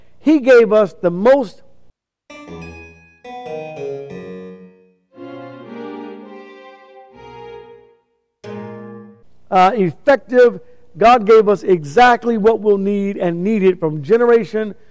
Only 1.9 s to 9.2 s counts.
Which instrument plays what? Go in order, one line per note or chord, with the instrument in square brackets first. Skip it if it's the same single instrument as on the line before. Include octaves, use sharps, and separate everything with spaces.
[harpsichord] D4
E2
G#5
B3
D#3
C#3
F#2
[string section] B2 C#4 F4 C5
G#3 A#3 D4 G4 G#4 A#4
G4 C5
B1 B2 G#4 A#4
[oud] A#2 G#3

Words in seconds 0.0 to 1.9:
he gave us the most